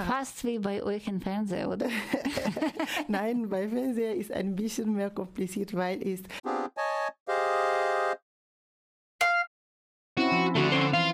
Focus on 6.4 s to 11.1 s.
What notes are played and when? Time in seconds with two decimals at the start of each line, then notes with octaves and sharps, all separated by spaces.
6.45 B3 C4 D4 F4 G4 G#4
6.77 C#5 D#5 G#5 A5
7.28 G4 G#4 C5 D#5 F5
9.21 F5
10.17 C4 C#4 E4 F#4
10.32 F3
10.55 D3 A3 F#4
10.72 C#4 C5
10.93 E3 F4 F5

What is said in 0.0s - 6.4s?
Fast wie bei euch im Fernsehen, oder? Nein, bei Fernseher ist ein bisschen mehr kompliziert, weil es,